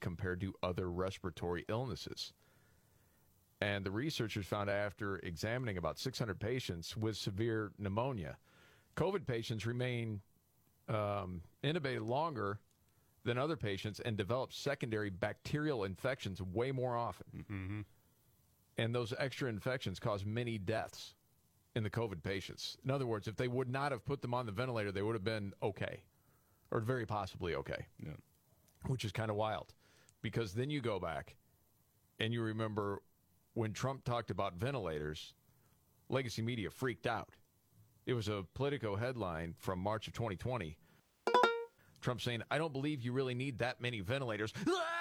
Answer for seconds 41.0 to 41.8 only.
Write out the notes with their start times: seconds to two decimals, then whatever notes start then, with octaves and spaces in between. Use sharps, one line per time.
41.27 A#4
41.34 B4
41.43 A#4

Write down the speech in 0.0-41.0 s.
compared to other respiratory illnesses. And the researchers found after examining about 600 patients with severe pneumonia, COVID patients remain um, intubated longer than other patients and develop secondary bacterial infections way more often. And those extra infections cause many deaths in the COVID patients. In other words, if they would not have put them on the ventilator, they would have been okay, or very possibly okay, yeah. which is kind of wild. Because then you go back and you remember when Trump talked about ventilators, legacy media freaked out. It was a Politico headline from March of 2020